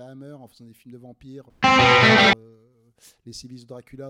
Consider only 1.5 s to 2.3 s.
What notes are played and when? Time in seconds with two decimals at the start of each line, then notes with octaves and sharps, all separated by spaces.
1.64 C4
1.79 B2
2.03 A3
2.18 G3